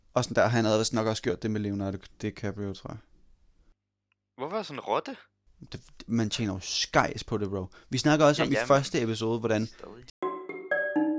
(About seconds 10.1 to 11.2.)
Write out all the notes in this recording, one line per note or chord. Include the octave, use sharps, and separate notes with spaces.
F#4
G4
D5
D#4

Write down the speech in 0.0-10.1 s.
Og sådan der, han havde vist nok også gjort det med Leonardo DiCaprio, tror jeg. Hvorfor er sådan en rotte? Det, man tjener jo skejs på det, bro. Vi snakker også Ja, om i ja, men- første episode, hvordan Stadig.